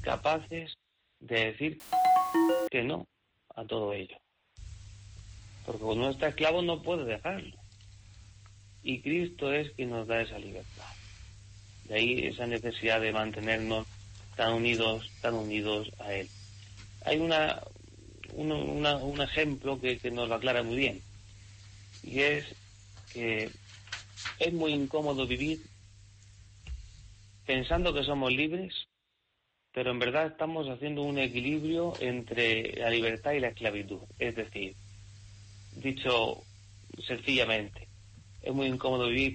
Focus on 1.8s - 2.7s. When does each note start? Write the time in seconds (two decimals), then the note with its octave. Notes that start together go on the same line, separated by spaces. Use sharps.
1.93 F#5
2.05 F#5
2.16 C#6
2.34 E4
2.49 C5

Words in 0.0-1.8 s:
capaces de decir